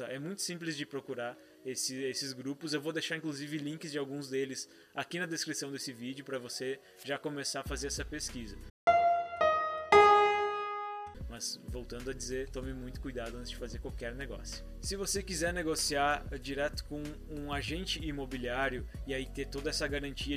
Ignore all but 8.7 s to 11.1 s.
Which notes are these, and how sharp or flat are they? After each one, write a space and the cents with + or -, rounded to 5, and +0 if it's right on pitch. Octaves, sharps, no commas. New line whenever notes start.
F5 -20
D#5 +10
G#4 -10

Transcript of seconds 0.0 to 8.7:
É muito simples de procurar esse, esses grupos. Eu vou deixar inclusive links de alguns deles aqui na descrição desse vídeo para você já começar a fazer essa pesquisa.